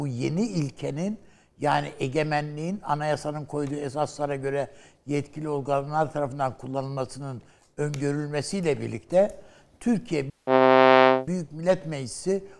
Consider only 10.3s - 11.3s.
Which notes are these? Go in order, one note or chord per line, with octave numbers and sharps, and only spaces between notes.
C3